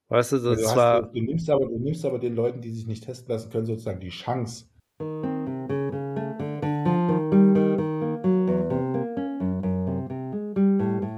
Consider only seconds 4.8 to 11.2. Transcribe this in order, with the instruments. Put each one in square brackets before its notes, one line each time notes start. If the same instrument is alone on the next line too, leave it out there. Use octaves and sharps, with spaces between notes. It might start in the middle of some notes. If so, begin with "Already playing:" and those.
[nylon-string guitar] D#3
C4
C3
C#3
C#3
A3
D3
D3
F3
D#3
G3
D#3
D#3
A#3
F#3
E2
C3
A#3
C#4
F#2
F#2
C3
C3
G#3
G3
A2
A2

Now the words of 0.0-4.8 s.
Weißt du, das also war. Du, du, nimmst aber, du nimmst aber den Leuten, die sich nicht testen lassen können, sozusagen die Chance.